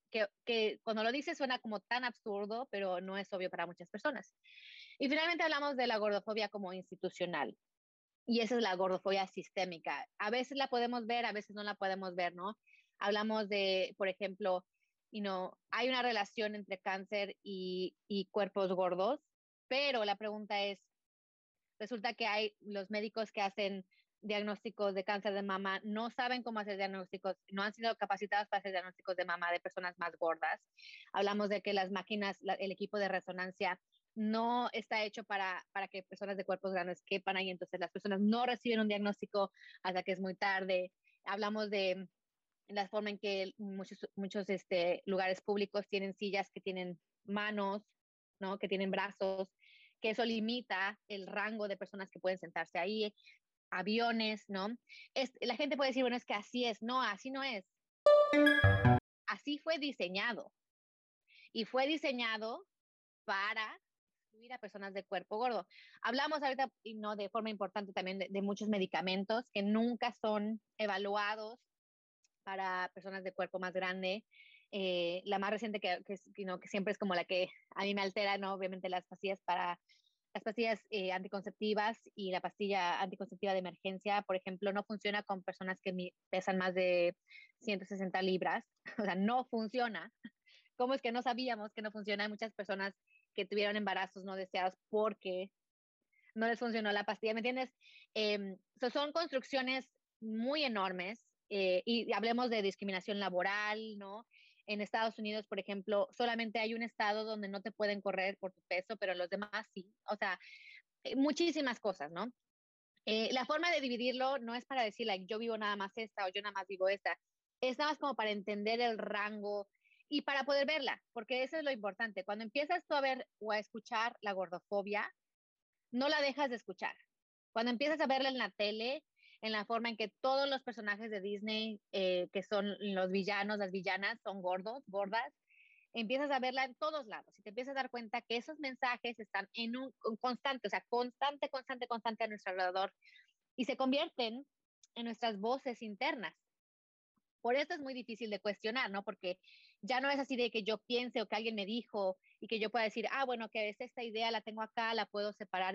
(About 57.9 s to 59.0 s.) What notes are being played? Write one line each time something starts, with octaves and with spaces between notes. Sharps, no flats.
D5
D4
G#6
G2
B2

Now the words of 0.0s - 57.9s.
Que, que, cuando lo dices suena como tan absurdo, pero no es obvio para muchas personas. Y finalmente hablamos de la gordofobia como institucional. Y esa es la gordofobia sistémica. A veces la podemos ver, a veces no la podemos ver, ¿no? Hablamos de, por ejemplo, you know, hay una relación entre cáncer y, y cuerpos gordos, pero la pregunta es, resulta que hay los médicos que hacen diagnósticos de cáncer de mama no saben cómo hacer diagnósticos, no han sido capacitados para hacer diagnósticos de mama de personas más gordas. Hablamos de que las máquinas, el equipo de resonancia no está hecho para, para que personas de cuerpos grandes quepan ahí, entonces las personas no reciben un diagnóstico hasta que es muy tarde. Hablamos de la forma en que muchos, muchos este, lugares públicos tienen sillas que tienen manos, ¿no? que tienen brazos, que eso limita el rango de personas que pueden sentarse ahí, aviones, ¿no? Es, la gente puede decir, bueno, es que así es, no, así no es,